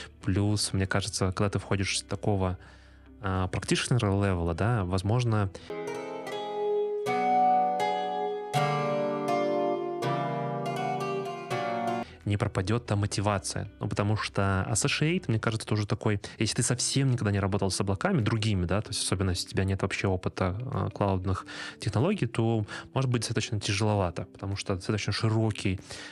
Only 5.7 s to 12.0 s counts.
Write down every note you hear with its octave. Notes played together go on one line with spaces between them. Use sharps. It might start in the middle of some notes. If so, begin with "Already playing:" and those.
Already playing: E3 G#3 C4
A#4
A4
G4
G#4
F#3 B3 D4
G#4
D3 G3 A#3 D4
F4
C#3 E3 G3 A#3
F4
F#4
G4
F4
A#2 F#3 A#3 D4 F#4
F4